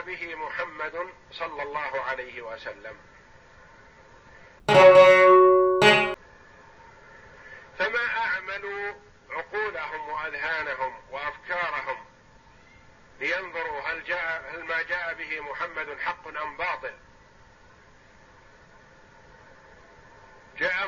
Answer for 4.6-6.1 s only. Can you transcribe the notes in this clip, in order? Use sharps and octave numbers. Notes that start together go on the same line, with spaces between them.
G#3
F#3
F#3
G#3